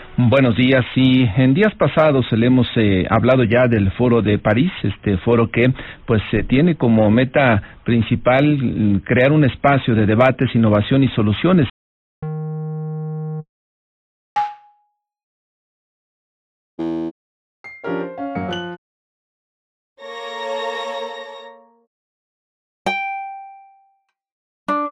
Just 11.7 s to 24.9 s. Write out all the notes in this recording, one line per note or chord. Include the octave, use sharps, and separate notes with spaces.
D#3
G#5
E2
C7
F3 C#4 D4 G4 A#4 C#5
C5
C#4 F5
F#2 F#3 A#3 C#7
F3 F#6 F#7
A#3 A4 C#5 A#5 A#6
G5
D4